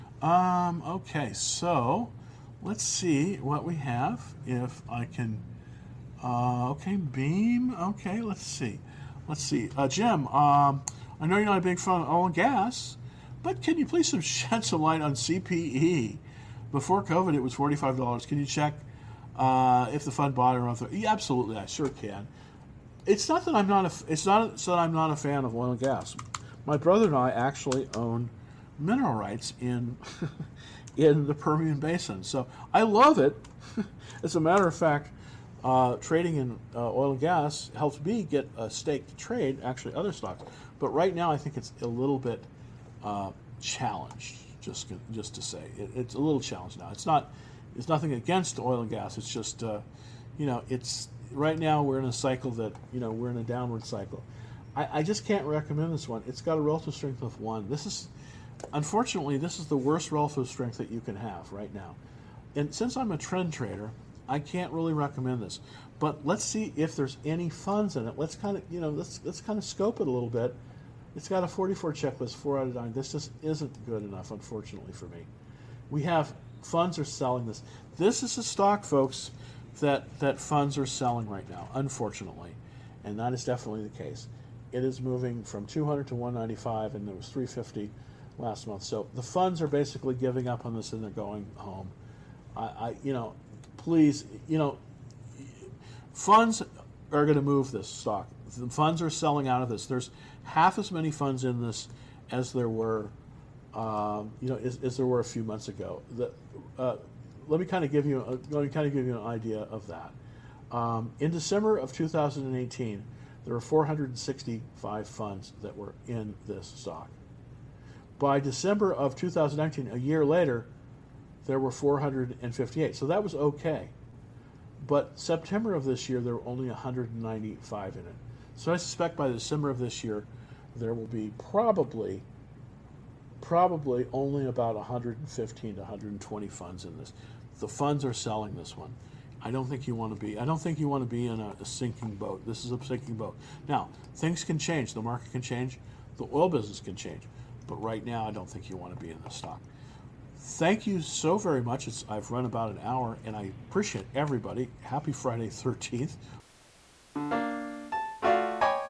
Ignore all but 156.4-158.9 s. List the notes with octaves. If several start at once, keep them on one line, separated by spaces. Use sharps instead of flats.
D3
A#3 D4
A5
A3 F4 F#4 D5 F5
C#5 D#5 G5 G#5 B5 D6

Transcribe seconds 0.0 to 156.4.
Um, okay, so let's see what we have. If I can, uh, okay, Beam. Okay, let's see. Let's see, uh, Jim. Um, I know you're not a big fan of oil and gas. But can you please shed some light on CPE? Before COVID, it was forty-five dollars. Can you check uh, if the fund bought it or not? Yeah, absolutely, I sure can. It's not that I'm not a. It's not that I'm not a fan of oil and gas. My brother and I actually own mineral rights in in the Permian Basin, so I love it. As a matter of fact, uh, trading in uh, oil and gas helps me get a stake to trade actually other stocks. But right now, I think it's a little bit uh, challenged. Just just to say, it, it's a little challenged now. It's not. It's nothing against oil and gas. It's just, uh, you know, it's right now we're in a cycle that you know we're in a downward cycle. I, I just can't recommend this one. It's got a relative strength of one. This is, unfortunately, this is the worst relative strength that you can have right now. And since I'm a trend trader, I can't really recommend this. But let's see if there's any funds in it. Let's kind of, you know, let's let's kind of scope it a little bit it's got a 44 checklist, 4 out of 9. This just isn't good enough, unfortunately, for me. We have funds are selling this. This is a stock, folks, that, that funds are selling right now, unfortunately. And that is definitely the case. It is moving from 200 to 195, and it was 350 last month. So the funds are basically giving up on this and they're going home. I, I you know, please, you know, funds are going to move this stock. The funds are selling out of this. There's half as many funds in this as there were, um, you know, as, as, there were a few months ago. The, uh, let me kind of give you a, let me kind of give you an idea of that. Um, in December of 2018, there were 465 funds that were in this stock. By December of 2019, a year later, there were 458. So that was okay. But September of this year, there were only 195 in it. So I suspect by December of this year, there will be probably probably only about 115 to 120 funds in this. The funds are selling this one. I don't think you want to be. I don't think you want to be in a, a, sinking boat. This is a sinking boat. Now things can change. The market can change. The oil business can change. But right now, I don't think you want to be in this stock. Thank you so very much. It's, I've run about an hour, and I appreciate everybody. Happy Friday 13th.